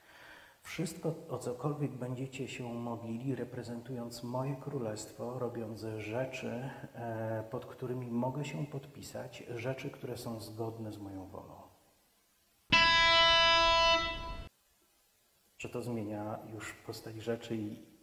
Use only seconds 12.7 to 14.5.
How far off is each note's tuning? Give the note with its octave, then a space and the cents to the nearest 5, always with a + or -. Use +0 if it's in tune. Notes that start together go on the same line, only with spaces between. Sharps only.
E4 +15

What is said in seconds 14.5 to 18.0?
Czy to zmienia już postać rzeczy i